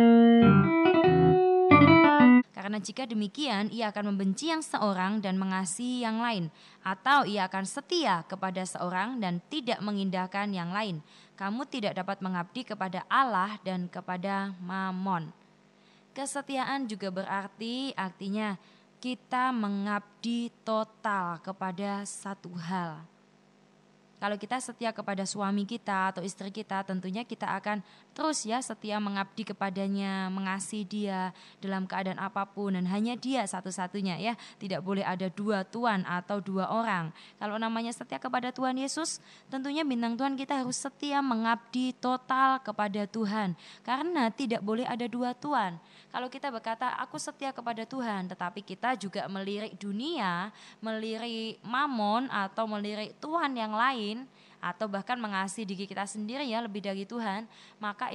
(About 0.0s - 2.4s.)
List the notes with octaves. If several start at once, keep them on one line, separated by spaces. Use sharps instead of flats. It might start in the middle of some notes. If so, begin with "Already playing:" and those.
Already playing: A#3
F#2 D3 G3
E4
F#4
E4
E2 C#3 E3 F#4
G2 D3 D4
D4
E4
D4
B3